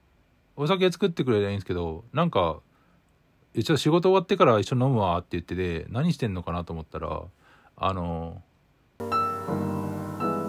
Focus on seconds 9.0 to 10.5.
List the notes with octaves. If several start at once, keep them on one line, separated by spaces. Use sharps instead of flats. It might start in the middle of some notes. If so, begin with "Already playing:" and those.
Already playing: G2 G3 A#3
E6
G1 G2 D#3 A#3
G2 E3 G#3 B3 E6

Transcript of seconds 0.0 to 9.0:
お酒作ってくれりゃいいんですけど、なんか、一応仕事終わってから一緒に飲むわって言ってて、何してんのかなと思ったら、あの、